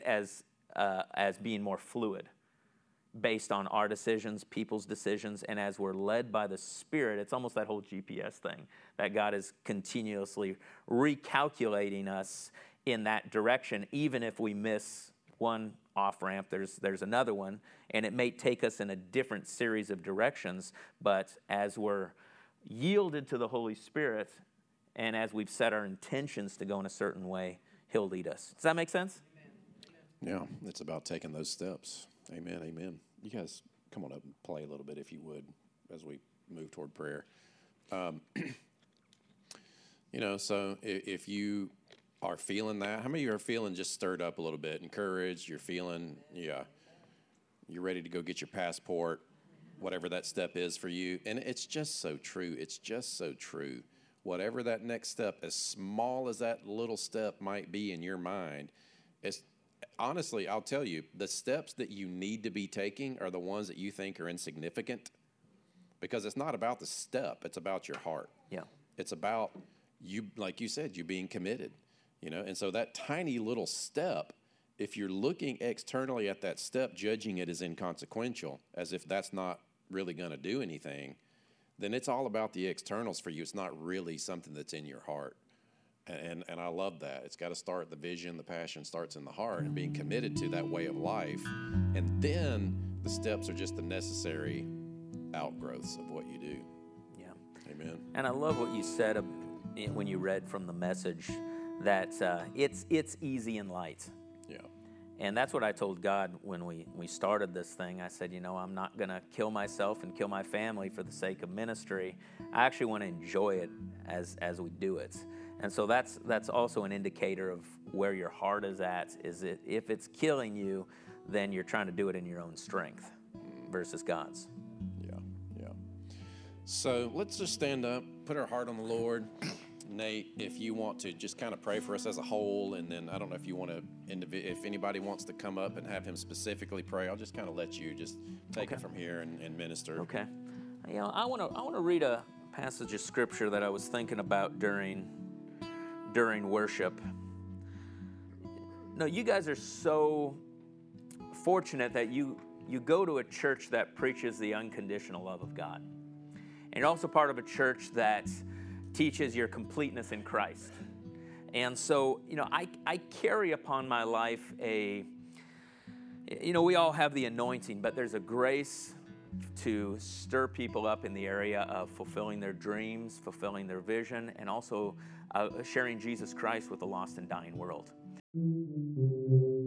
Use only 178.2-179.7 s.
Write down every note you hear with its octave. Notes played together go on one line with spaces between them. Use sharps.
E3
D3
C3
C3